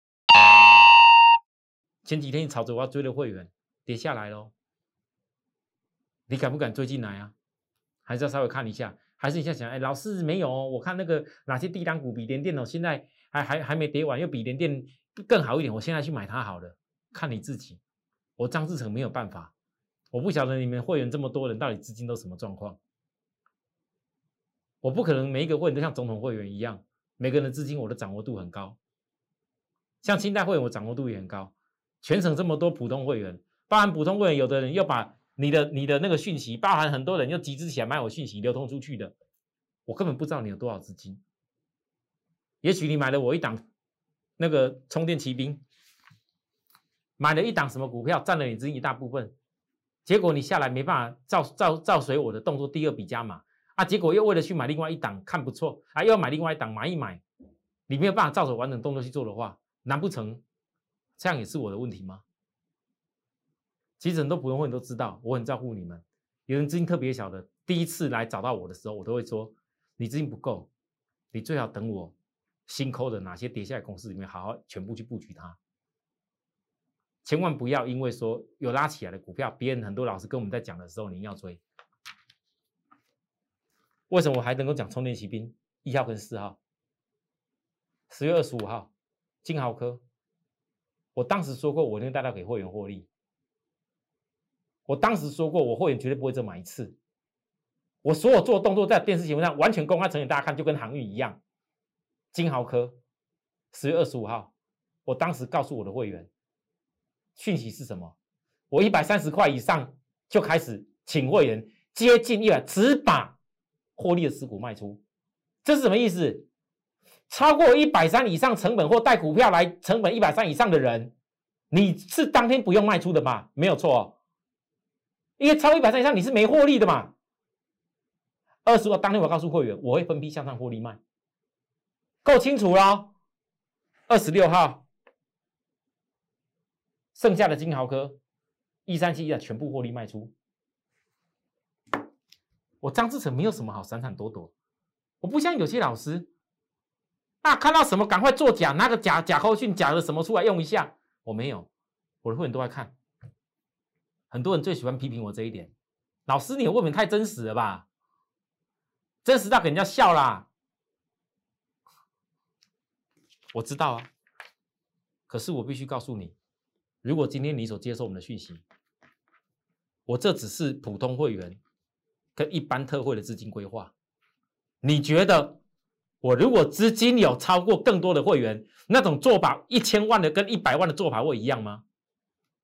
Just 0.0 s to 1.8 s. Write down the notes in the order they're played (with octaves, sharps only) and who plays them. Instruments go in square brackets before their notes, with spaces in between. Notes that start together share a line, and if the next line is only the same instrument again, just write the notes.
[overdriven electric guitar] G#5 A#5